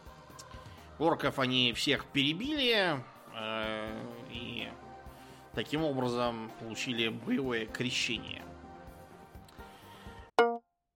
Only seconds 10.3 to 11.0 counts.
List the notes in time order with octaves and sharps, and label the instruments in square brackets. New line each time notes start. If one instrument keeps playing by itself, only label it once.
[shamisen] A#3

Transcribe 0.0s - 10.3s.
Орков они всех перебили э, и таким образом получили боевое крещение.